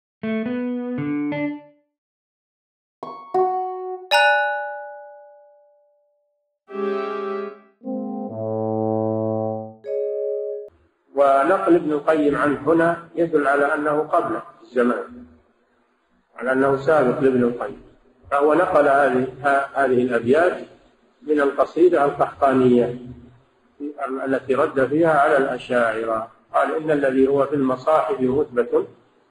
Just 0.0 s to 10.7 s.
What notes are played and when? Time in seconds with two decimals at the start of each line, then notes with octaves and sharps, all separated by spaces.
0.23 A3
0.46 B3
0.98 D3
1.32 D4
3.03 C#6
3.34 F#4
4.11 D5 G#5 A#5 F#6
6.73 G#3 C#4 G4 E5
7.84 G#3 A#3 C4
8.29 A2
9.84 G#4 C#5 D#5